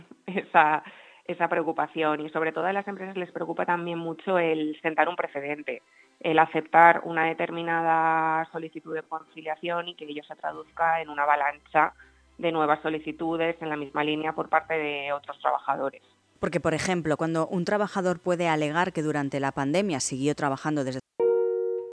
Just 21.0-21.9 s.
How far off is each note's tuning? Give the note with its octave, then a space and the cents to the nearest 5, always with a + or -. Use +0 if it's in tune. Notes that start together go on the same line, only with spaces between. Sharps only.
F#4 +0 A#4 +0